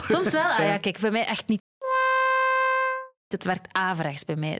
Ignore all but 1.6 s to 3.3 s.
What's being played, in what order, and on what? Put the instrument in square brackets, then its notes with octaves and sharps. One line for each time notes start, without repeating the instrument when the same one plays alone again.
[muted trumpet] C5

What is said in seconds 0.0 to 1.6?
Soms wel. Ah ja, kijk, bij mij echt niet.